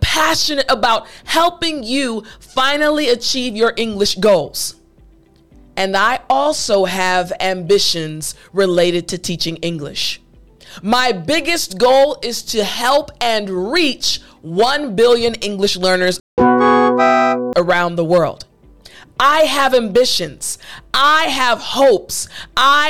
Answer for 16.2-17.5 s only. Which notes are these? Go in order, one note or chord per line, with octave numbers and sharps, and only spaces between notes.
B3 F#4 B4
G#4 C#6
E5 G5 D#6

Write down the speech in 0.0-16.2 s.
passionate about helping you finally achieve your English goals. And I also have ambitions related to teaching English. My biggest goal is to help and reach 1 billion English learners